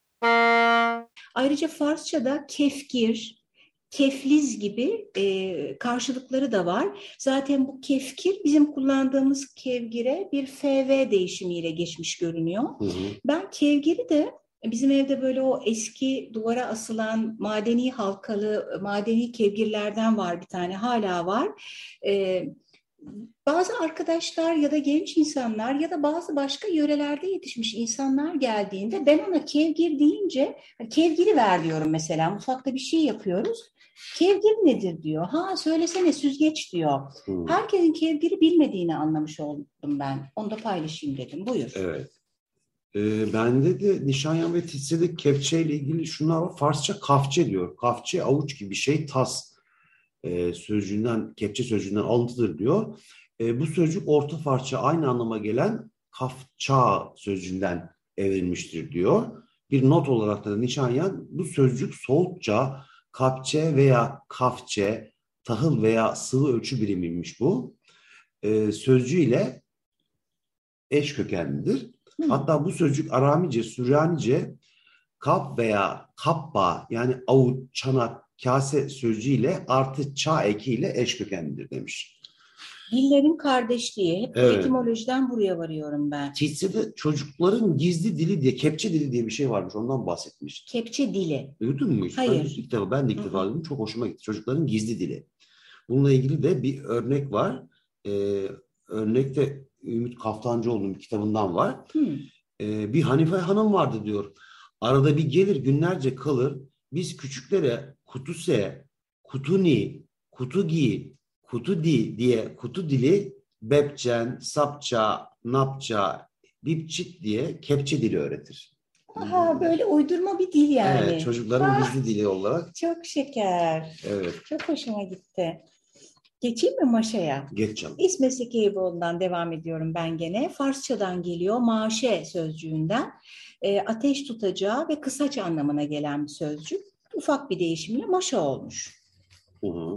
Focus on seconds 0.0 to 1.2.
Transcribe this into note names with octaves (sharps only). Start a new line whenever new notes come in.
A#3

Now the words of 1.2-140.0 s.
Ayrıca Farsça'da kefkir, kefliz gibi e, karşılıkları da var. Zaten bu kefkir bizim kullandığımız kevgire bir FV değişimiyle geçmiş görünüyor. Hı hı. Ben kevgiri de bizim evde böyle o eski duvara asılan madeni halkalı, madeni kevgirlerden var bir tane hala var. E, bazı arkadaşlar ya da genç insanlar ya da bazı başka yörelerde yetişmiş insanlar geldiğinde ben ona kevgir deyince kevgiri ver diyorum mesela mutfakta bir şey yapıyoruz. Kevgir nedir diyor. Ha söylesene süzgeç diyor. Hı. Herkesin kevgiri bilmediğini anlamış oldum ben. Onu da paylaşayım dedim. Buyur. Evet. Ee, bende de Nişanyan ve Titse'de kepçe ile ilgili şunlar var. Farsça kafçe diyor. Kafçe avuç gibi şey tas e, sözcüğünden, kepçe sözcüğünden alıntıdır diyor. E, bu sözcük orta Farsça aynı anlama gelen kafça sözcüğünden evrilmiştir diyor. Bir not olarak da Nişanyan bu sözcük Soğutça, kapçe veya kafçe, tahıl veya sıvı ölçü birimiymiş bu. E, sözcüğüyle eş kökenlidir. Hı. Hatta bu sözcük Aramice, Süryanice kap veya kappa yani avuç, çanak, kase sözcüğüyle artı ça ekiyle eş kökenlidir demiş. Dillerin kardeşliği. Hep Evet. etimolojiden buraya varıyorum ben. Titse'de çocukların gizli dili diye, kepçe dili diye bir şey varmış. Ondan bahsetmişti. Kepçe dili. Duydun mu hiç? Hayır. Ben ilk defa, ben de ilk defa duydum. Çok hoşuma gitti. Çocukların gizli dili. Bununla ilgili de bir örnek var. Ee, örnekte Ümit Kaftancıoğlu'nun kitabından var. Hmm. Ee, bir Hanife Hanım vardı diyor. Arada bir gelir günlerce kalır. Biz küçüklere kutuse, kutuni, kutugi, kutudi diye kutu dili Bepçen, Sapça, Napça, Dipçik diye kepçe dili öğretir. Aha böyle uydurma bir dil yani. Evet, çocukların Ah. gizli dili olarak. Çok şeker. Evet, Çok hoşuma gitti. Geçeyim mi Maşa'ya? geç canım. İsmet Sekeyboğlu'ndan devam ediyorum ben gene. Farsçadan geliyor, maşe sözcüğünden. E, ateş tutacağı ve kısaç anlamına gelen bir sözcük. Ufak bir değişimle maşa olmuş. Hı hı.